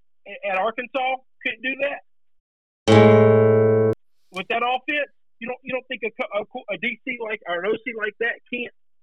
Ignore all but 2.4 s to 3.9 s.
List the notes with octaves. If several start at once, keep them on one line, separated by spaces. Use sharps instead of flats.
A2 G#3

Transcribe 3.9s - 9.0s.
with that offense, you don't you don't think a, a, a DC like or an OC like that can't